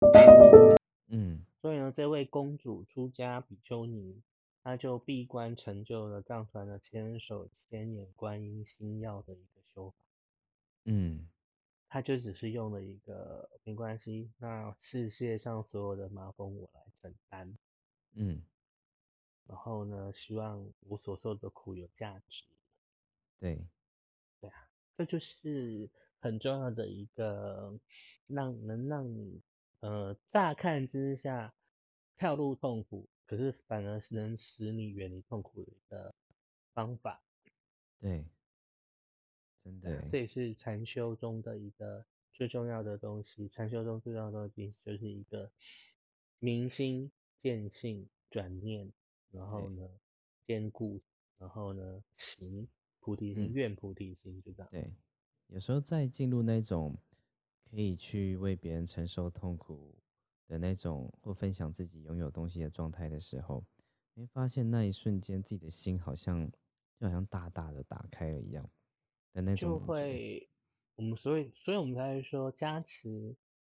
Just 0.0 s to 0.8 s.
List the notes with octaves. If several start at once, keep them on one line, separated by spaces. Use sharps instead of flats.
D5
D#5
D#5
D5
A4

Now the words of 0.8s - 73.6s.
嗯，所以呢，这位公主出家比丘尼。他就闭关成就了藏传的千手千眼观音心药的一个修法，嗯，他就只是用了一个没关系，那世界上所有的麻风我来承担，嗯，然后呢，希望我所受的苦有价值，对，对啊，这就是很重要的一个让能让你呃，乍看之下跳入痛苦，可是反而是能使你远离痛苦的一个方法。对，真的，这也是禅修中的一个最重要的东西。禅修中最重要的东西就是一个明心见性转念，然后呢坚固，然后呢行菩提心，愿菩提心，就这样。对，有时候在进入那种可以去为别人承受痛苦的那种，或分享自己拥有东西的状态的时候，你会发现那一瞬间自己的心好像。就好像大大的打开了一样的那种，就会我们所以所以我们才会说加持